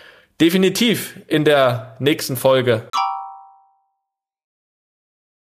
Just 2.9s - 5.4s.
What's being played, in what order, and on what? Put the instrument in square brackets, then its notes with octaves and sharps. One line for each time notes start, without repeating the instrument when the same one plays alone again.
[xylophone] G5 A#5 B5 C#6 D6 E6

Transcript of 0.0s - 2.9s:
definitiv in der nächsten Folge.